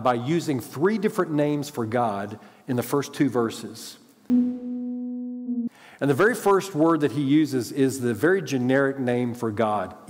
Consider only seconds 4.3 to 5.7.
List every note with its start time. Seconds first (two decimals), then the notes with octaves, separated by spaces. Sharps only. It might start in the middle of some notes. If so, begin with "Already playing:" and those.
Already playing: B3
5.46 A#3